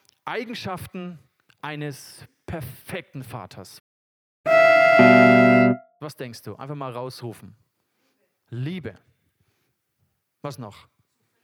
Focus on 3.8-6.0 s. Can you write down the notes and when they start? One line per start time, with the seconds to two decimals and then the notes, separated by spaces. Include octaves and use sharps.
4.48 E5 F5
4.99 B2 G3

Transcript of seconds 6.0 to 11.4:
Was denkst du? Einfach mal rausrufen. Liebe. Was noch?